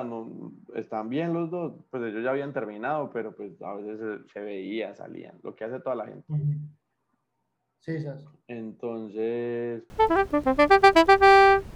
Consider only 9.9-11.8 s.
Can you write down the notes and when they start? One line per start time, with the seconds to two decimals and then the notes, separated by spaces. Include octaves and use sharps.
9.99 A4
10.10 E4
10.16 G4
10.33 D4
10.46 C4
10.59 D4
10.70 G4
10.83 G4
10.96 E4
11.09 G4
11.21 G4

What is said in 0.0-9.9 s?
no, están bien los dos. Pues ellos ya habían terminado, pero pues a veces se, se veían, salían, lo que hace toda la gente. Ujú. Sí, esas. Entonces,